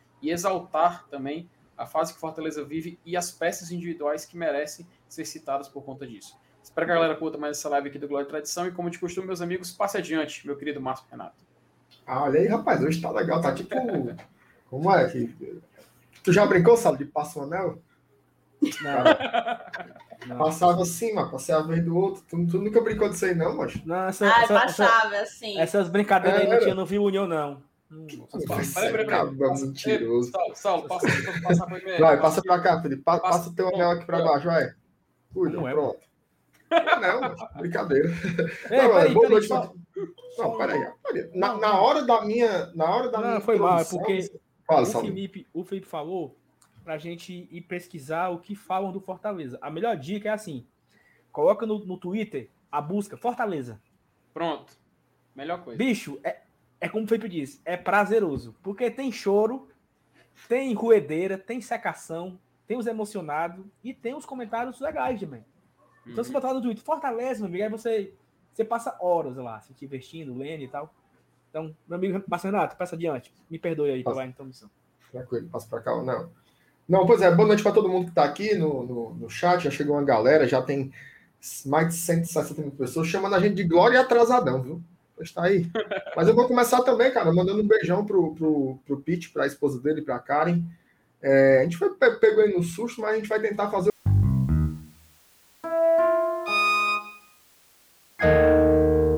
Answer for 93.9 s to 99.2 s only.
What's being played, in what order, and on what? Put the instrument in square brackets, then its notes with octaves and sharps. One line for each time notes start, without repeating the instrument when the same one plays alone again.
[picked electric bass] G1
C2
D#2
[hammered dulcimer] E4
F4
[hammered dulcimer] G#3 [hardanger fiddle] D#6
[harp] D#2 A3 D#5 F#5 G#6 C7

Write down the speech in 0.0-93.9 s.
e exaltar também a fase que Fortaleza vive e as peças individuais que merecem ser citadas por conta disso. Espero que a galera curta mais essa live aqui do Glória e Tradição e, como de costume, meus amigos, passe adiante, meu querido Márcio Renato. Ah, olha aí, rapaz, hoje tá legal, tá tipo. Como é que. Tu já brincou, sabe, de passo anel? Não, Passava assim, mas passei a vez do outro. Tu, tu nunca brincou disso aí, não, mas. não essa, Ai, essa- essa- passava, assim. essas brincadeiras aí não Era. tinha no Viu União, não. Hum, cabra Passa- mentiroso. Saulo, Saulo, passa, passa pra MR. Vai, passa pra cá, Felipe. Pa- Passa- Passa o teu anel aqui pra baixo, vai. Cuida, Como é, pronto. Não, mas brincadeira. Ei, Não, peraí, boa peraí, noite só- pra- Não, peraí. peraí. Na, na hora da minha. Na hora da Não, minha. foi mal, é porque Fala, o. Felipe, o Felipe falou pra gente ir pesquisar o que falam do Fortaleza. A melhor dica é assim: coloca no, no Twitter a busca Fortaleza. Pronto. Melhor coisa. Bicho, é, é como o Felipe disse, é prazeroso. Porque tem choro, tem ruedeira, tem secação, tem os emocionados e tem os comentários legais também. Então, se Uhum. botar no Twitter, Fortaleza, meu amigo, aí você, você passa horas lá, se investindo, lendo e tal. Então, meu amigo Márcio Renato, passa adiante. Me perdoe aí Passa. pela interrompição. Tranquilo, passa pra cá ou não? Não, pois é, boa noite para todo mundo que está aqui no, no, no chat. Já chegou uma galera, já tem mais de 160 mil pessoas chamando a gente de Glória e atrasadão, viu? Pois tá aí. Mas eu vou começar também, cara, mandando um beijão pro, pro, pro Pete, pra esposa dele, pra Karen. É, a gente foi pe- pegou aí no susto, mas a gente vai tentar fazer